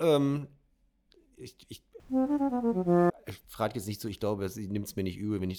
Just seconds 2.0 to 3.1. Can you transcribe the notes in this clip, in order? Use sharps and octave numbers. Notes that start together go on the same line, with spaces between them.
C4
D4
C#4
B3
A#3
F#3
F3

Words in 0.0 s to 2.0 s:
Ähm, ich, ich,